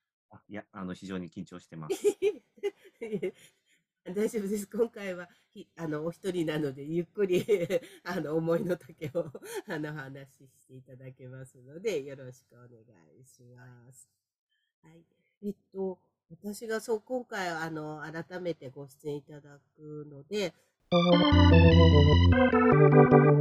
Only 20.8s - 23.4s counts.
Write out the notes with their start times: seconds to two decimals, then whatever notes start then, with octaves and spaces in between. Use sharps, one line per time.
20.92 F3 D6
21.12 D4 C6
21.32 F2 B5
21.51 E3 A5
21.72 F2 B5
21.93 D3
22.12 F2
22.32 B3 C5
22.52 B3 A4
22.72 D3 G4
22.92 B3 G4
23.11 D3 G4